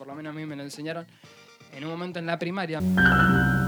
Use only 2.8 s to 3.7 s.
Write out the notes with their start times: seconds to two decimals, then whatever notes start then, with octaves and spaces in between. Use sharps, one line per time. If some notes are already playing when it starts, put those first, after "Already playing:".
Already playing: F#2
2.97 C2 G6
3.05 F#6
3.12 E6
3.19 F#6
3.28 C2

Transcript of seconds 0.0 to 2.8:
por lo menos a mí me lo enseñaron. En un momento en la primaria,